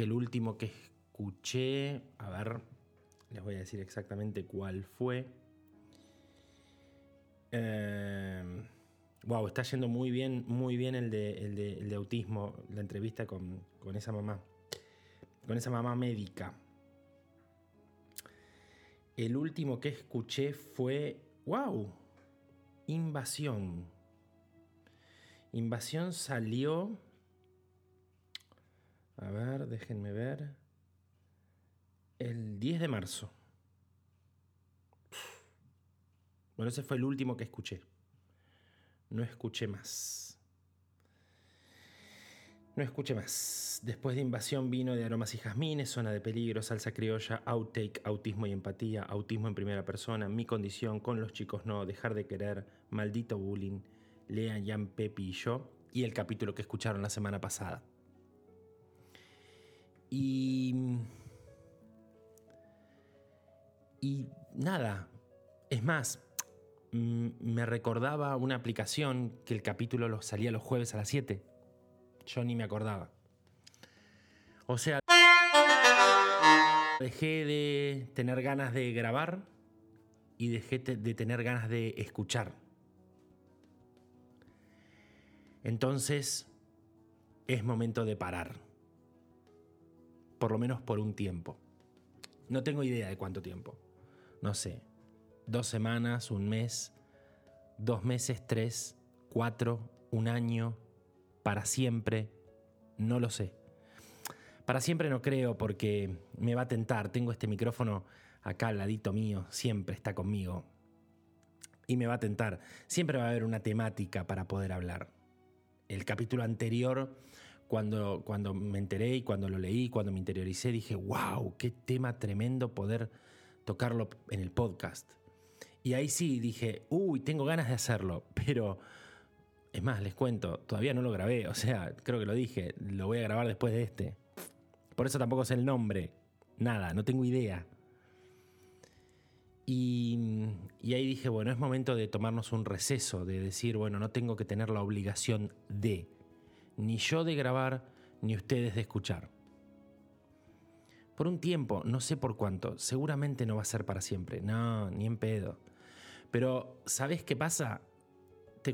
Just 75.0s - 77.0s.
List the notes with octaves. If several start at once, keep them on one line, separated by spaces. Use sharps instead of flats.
F4
D4
C4
B3
G3
D#3